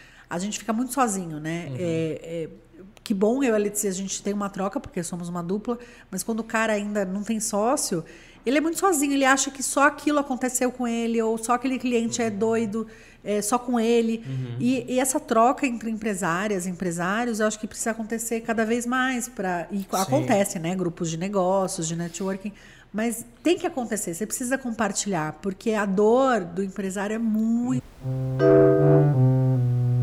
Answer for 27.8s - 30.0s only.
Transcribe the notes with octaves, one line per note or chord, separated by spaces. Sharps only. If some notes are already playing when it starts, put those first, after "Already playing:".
C3
C#3 D#4 G4 B4 E5
D3
C3
B2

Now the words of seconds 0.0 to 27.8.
A gente fica muito sozinho, né? É, é, que bom eu e a Letícia, a gente tem uma troca, porque somos uma dupla, mas quando o cara ainda não tem sócio, ele é muito sozinho, ele acha que só aquilo aconteceu com ele, ou só aquele cliente é doido, é, só com ele. E, e essa troca entre empresárias e empresários, eu acho que precisa acontecer cada vez mais. Pra, e acontece, né? Grupos de negócios, de networking. Mas tem que acontecer, você precisa compartilhar, porque a dor do empresário é muito.